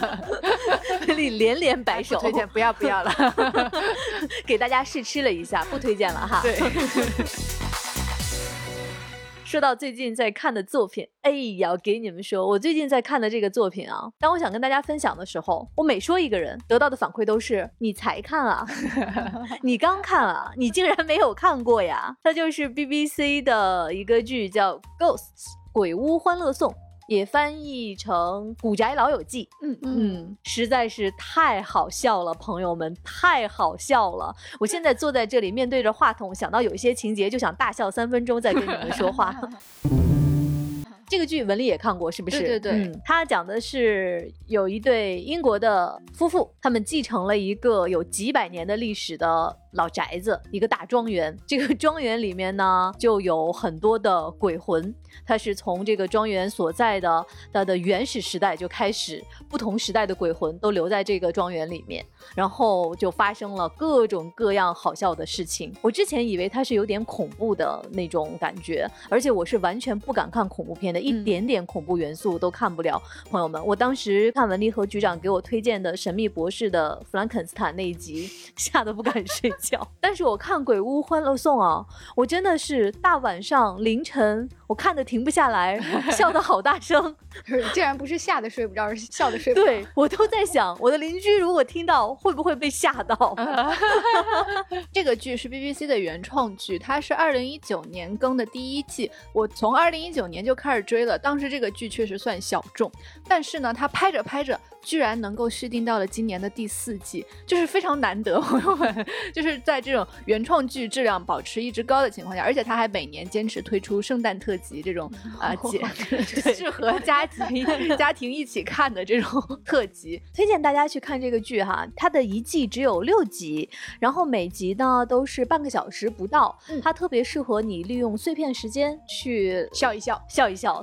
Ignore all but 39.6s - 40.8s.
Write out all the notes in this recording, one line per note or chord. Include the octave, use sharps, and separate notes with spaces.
D3
C3
E2
B2
D3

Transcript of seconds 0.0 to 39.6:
你连连摆手，推荐不要不要了，给大家试吃了一下，不推荐了哈。对。说到最近在看的作品，哎呀，给你们说，我最近在看的这个作品啊，当我想跟大家分享的时候，我每说一个人，得到的反馈都是你才看啊，你刚看啊，你竟然没有看过呀？它就是 BBC 的一个剧，叫《Ghosts》鬼屋欢乐颂。也翻译成《古宅老友记》。嗯嗯，实在是太好笑了，朋友们，太好笑了！我现在坐在这里，面对着话筒，想到有一些情节，就想大笑三分钟，再跟你们说话。